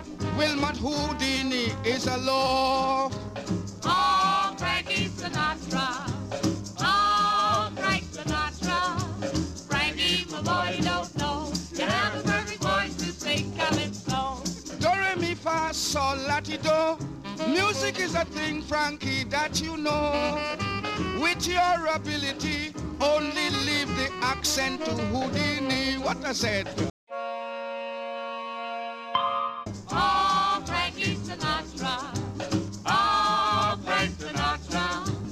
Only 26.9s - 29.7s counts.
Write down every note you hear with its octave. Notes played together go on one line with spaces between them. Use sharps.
A#3 C#5 F5
C6 D6 D#6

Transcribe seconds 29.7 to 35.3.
Oh, Frankie Sinatra. Oh, Frank Sinatra.